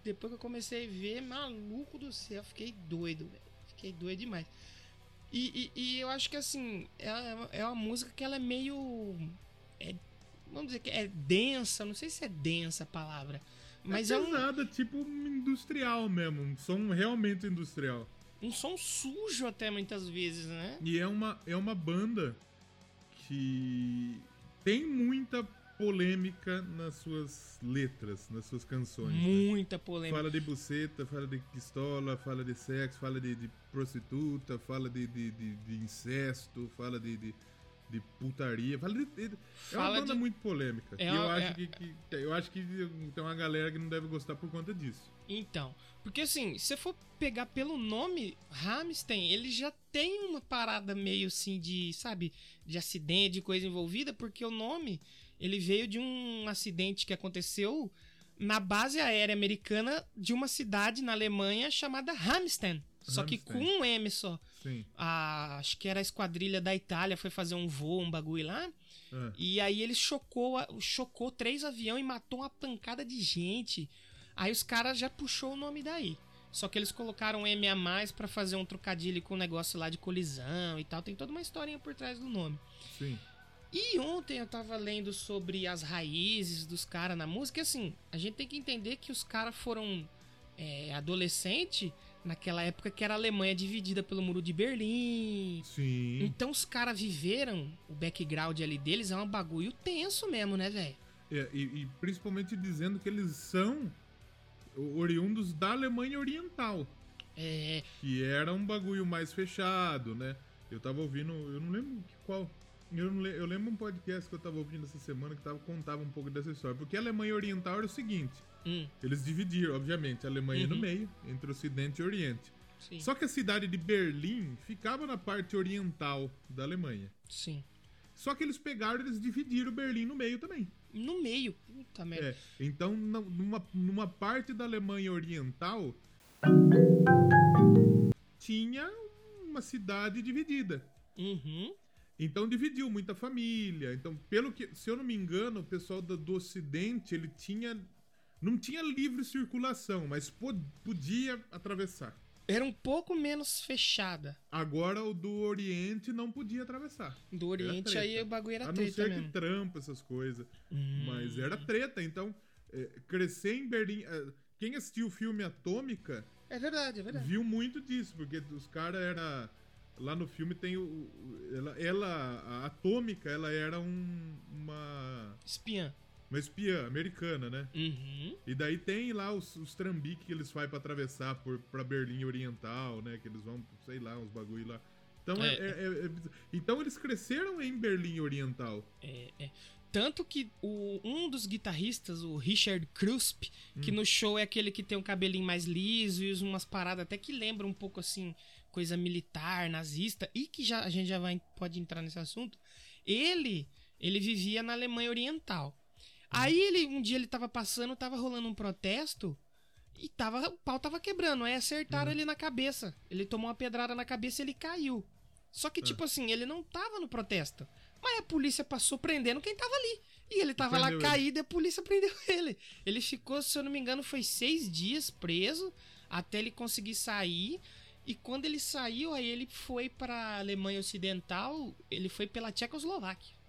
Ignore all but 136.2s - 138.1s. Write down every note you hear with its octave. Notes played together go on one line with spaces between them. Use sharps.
D3 D#3 F#3 C4 D#4 F#4
F3 G4 A#4 B4
G#2 C3 F4 G5 G6
D#3 G#5 G#6
A#2 F#3 G#3 A#3 D#4 G4
A#4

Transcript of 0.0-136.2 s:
depois que eu comecei a ver, maluco do céu, fiquei doido, velho. Fiquei doido demais. E, e, e eu acho que assim, ela é uma música que ela é meio. é- vamos dizer que é densa, não sei se é densa a palavra. Mas é é, um, tipo industrial mesmo. Um som realmente industrial. um som sujo até muitas vezes, né? E é uma, é uma banda que tem muita polêmica nas suas letras, nas suas canções. né? Muita polêmica. Fala de buceta, fala de pistola, fala de sexo, fala de, de prostituta, fala de, de- de incesto, fala de, de, putaria, fala de. de- é uma banda de- muito polêmica. É e eu acho é- que, que- eu acho que tem uma galera que não deve gostar por conta disso. Então, porque assim, se você for pegar pelo nome Rammstein, ele já tem uma parada meio assim de, sabe, de acidente, de coisa envolvida, porque o nome, ele veio de um acidente que aconteceu na base aérea americana de uma cidade na Alemanha chamada Rammstein. Só que com um M só. Sim. A, acho que era a esquadrilha da Itália, foi fazer um voo, um bagulho lá. Ah. E aí ele chocou, chocou três aviões e matou uma pancada de gente. Aí os caras já puxou o nome daí. Só que eles colocaram um M a mais pra fazer um trocadilho com o negócio lá de colisão e tal. Tem toda uma historinha por trás do nome. Sim. E ontem eu tava lendo sobre as raízes dos caras na música. E assim, a gente tem que entender que os caras foram é, adolescente naquela época que era a Alemanha dividida pelo Muro de Berlim. Sim. Então os caras viveram o background ali deles, é um bagulho tenso mesmo, né, velho? É, e, e principalmente dizendo que eles são oriundos da Alemanha Oriental. É. Que era um bagulho mais fechado, né? Eu tava ouvindo, eu não lembro qual. Eu, eu lembro um podcast que eu tava ouvindo essa semana que tava, contava um pouco dessa história. Porque a Alemanha Oriental era o seguinte: Hum, eles dividiram, obviamente, a Alemanha no Uhum. meio, entre Ocidente e Oriente. sim. Só que a cidade de Berlim ficava na parte oriental da Alemanha. Sim. Só que eles pegaram e eles dividiram Berlim no meio também. No meio. Puta merda. É, então, numa, numa parte da Alemanha Oriental,